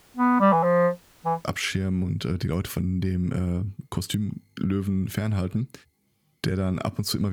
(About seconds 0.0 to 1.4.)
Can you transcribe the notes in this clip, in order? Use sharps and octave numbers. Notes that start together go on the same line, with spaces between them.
B3
G3
E3
F3
E3